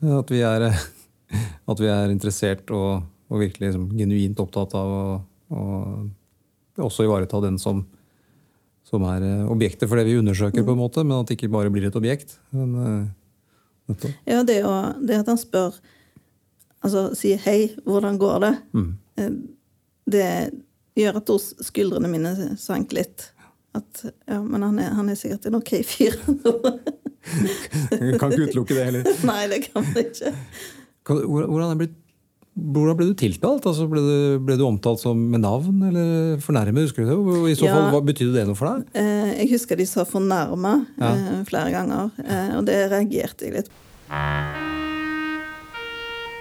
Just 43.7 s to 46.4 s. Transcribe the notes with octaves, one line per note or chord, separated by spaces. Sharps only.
D2
D#4
A#4